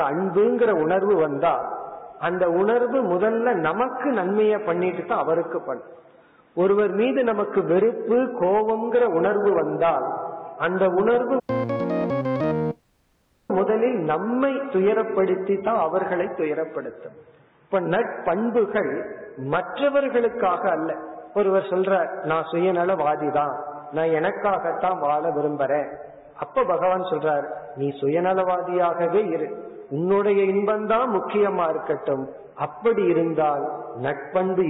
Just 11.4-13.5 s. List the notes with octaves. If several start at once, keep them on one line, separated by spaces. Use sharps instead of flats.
A#2 C4 C5
C#4 C#5
F3 A#3 C#4
D#4 D#5
C3 C#4 C#5
C4 C5
C#5
D#3 A#3 D#4 D#5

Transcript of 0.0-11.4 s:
அன்புங்கிற உணர்வு வந்தா அந்த உணர்வு முதல்ல நமக்கு நன்மையை பண்ணிட்டு தான் அவருக்கு பண்ணும். ஒருவர் மீது நமக்கு வெறுப்பு கோபம்ங்கிற உணர்வு வந்தால் அந்த உணர்வு